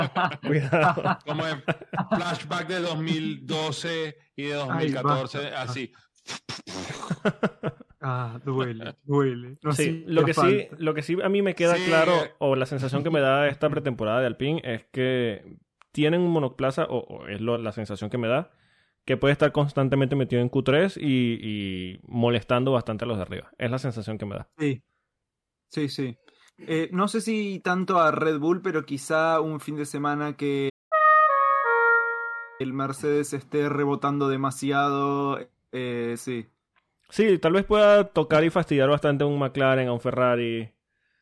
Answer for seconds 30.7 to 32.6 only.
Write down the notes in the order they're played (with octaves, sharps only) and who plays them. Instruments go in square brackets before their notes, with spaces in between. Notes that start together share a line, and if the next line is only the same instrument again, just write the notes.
[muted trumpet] D#5
C#5
A#4